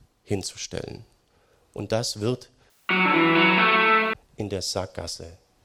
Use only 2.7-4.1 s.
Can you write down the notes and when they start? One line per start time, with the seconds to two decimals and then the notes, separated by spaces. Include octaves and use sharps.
2.91 F#3
3.05 D3
3.13 E3
3.35 F#3
3.57 A3